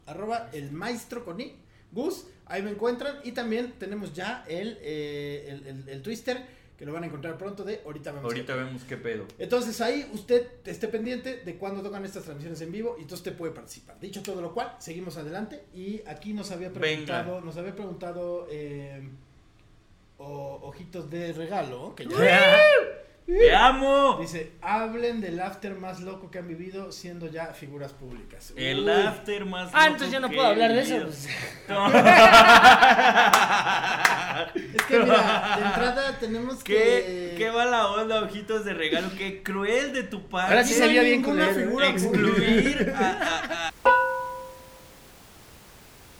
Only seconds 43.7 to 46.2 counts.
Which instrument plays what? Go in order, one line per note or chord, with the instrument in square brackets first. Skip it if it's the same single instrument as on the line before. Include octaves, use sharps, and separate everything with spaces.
[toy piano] C5 A#5 B5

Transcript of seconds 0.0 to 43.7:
Arroba el maestro con I, Gus, ahí me encuentran. Y también tenemos ya el, eh, el, el- el twister, que lo van a encontrar pronto de ahorita vemos. Ahorita qué. vemos qué pedo. Entonces ahí usted esté pendiente de cuando tocan estas transmisiones en vivo y entonces usted puede participar. Dicho todo lo cual, seguimos adelante y aquí nos había preguntado, nos había preguntado eh, o- ojitos de regalo, que ya ¡Te amo! Dice, hablen del after más loco que han vivido siendo ya figuras públicas. El Uy. after más. Ah, loco entonces yo no puedo hablar de eso. pues. Es que mira, de entrada tenemos ¿Qué, que... qué va la onda, ojitos de regalo? Qué cruel de tu parte. Ahora sí vio bien culero. figura excluir a, a-